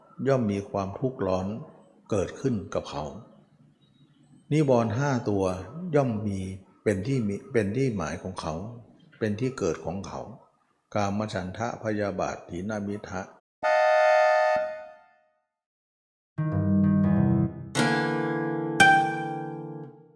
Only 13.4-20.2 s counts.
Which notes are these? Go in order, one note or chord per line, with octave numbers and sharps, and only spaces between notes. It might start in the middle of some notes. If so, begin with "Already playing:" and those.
D#5 F5 F#5 A5
D#3
G2
D#3
E2
C3
D3 E3 A#3
G5